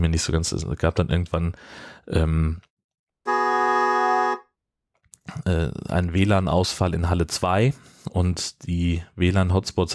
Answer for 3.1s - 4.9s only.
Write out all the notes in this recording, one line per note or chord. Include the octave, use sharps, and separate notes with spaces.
B3 F#4 G#4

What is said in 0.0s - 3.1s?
mir nicht so ganz, es gab dann irgendwann ähm,